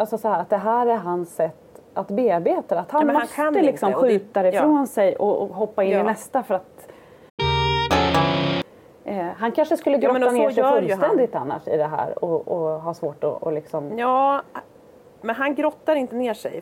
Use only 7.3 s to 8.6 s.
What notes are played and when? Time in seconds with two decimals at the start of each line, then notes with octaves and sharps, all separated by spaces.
7.40 D#2 C#3 G4 A#4
7.91 E2 F3 F#3 G#3 C#4 A4
8.14 D3 E3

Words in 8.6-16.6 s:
eh, han kanske skulle Ja, grotta så ner sig fullständigt annars i det här och, och ha svårt att och liksom Ja, men han grottar inte ner sig.